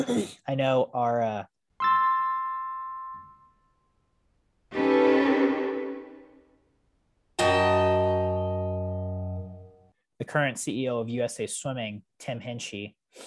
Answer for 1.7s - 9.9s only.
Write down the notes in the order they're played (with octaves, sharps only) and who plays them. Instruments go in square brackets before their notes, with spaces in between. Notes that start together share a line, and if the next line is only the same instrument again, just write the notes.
[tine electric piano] C6 E6 A6
[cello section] C#4 D#4 G4 A4 B4
[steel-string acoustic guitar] F#2 D#5 G5 A5